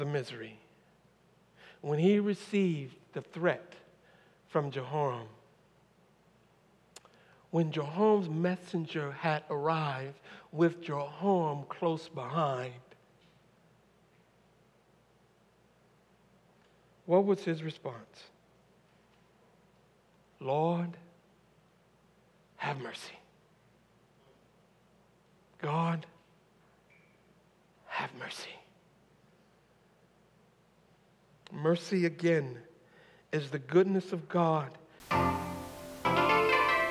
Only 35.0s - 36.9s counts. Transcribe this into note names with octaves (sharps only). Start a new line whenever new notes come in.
F2 C3 F3 D4
E2 C3 F3 E4
D4 F4
F4 A4
C5
B4 D5
C5 E5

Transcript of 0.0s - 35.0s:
the misery, when he received the threat from Jehoram, when Jehoram's messenger had arrived with Jehoram close behind, what was his response? Lord, have mercy. God, have mercy. Mercy again is the goodness of God